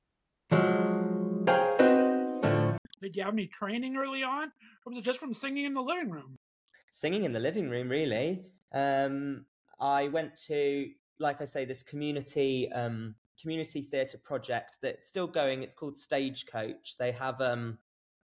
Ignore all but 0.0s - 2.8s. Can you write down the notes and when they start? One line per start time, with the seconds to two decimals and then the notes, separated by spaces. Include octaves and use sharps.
0.51 F3 F#3 G#3
1.47 G#4 C5 C#5 F5 G5 A#5
1.79 B3 C4 D#4 F#4 B4 C5
2.43 A2 D3 F3 A3